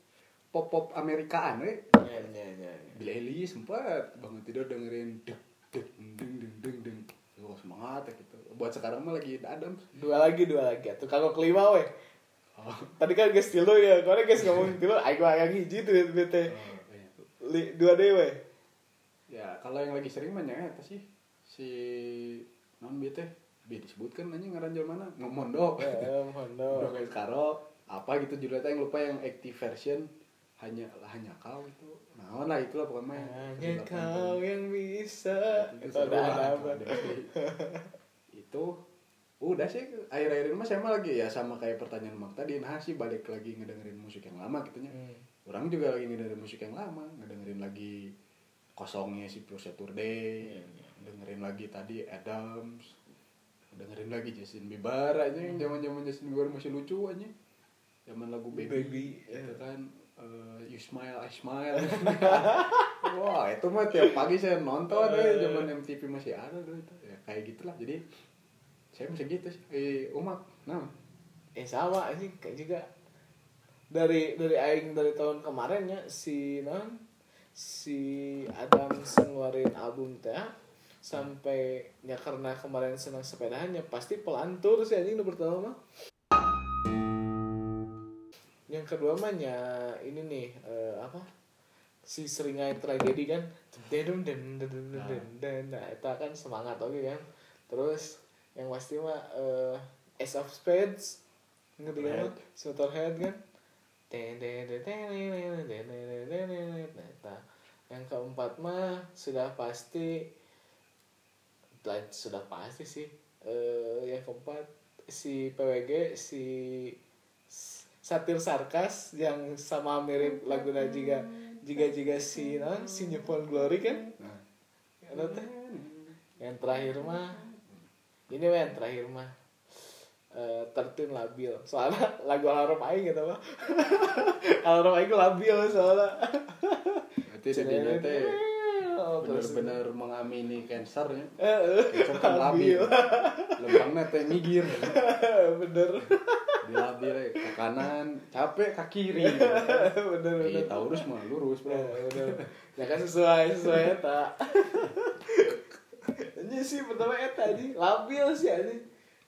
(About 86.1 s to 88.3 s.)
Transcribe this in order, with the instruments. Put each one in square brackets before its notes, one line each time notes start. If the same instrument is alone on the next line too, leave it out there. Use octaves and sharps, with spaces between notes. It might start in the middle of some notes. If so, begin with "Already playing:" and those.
[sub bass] C2 [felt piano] D#6
[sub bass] D#1 [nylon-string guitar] A2